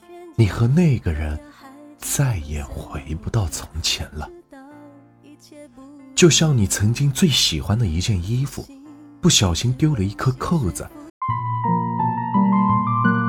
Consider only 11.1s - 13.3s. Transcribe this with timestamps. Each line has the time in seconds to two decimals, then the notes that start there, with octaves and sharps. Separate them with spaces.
11.22 C6
11.29 A#2 B5
11.64 F3 A#3 A#5
11.99 B2 A5
12.17 A#5
12.34 G3 A#3 B5
12.52 C6
12.69 A#2 C6
12.87 D6
13.04 F#3 A#3 F#6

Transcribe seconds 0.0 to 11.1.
你和那个人再也回不到从前了。就像你曾经最喜欢的一件衣服，不小心丢了一颗扣子。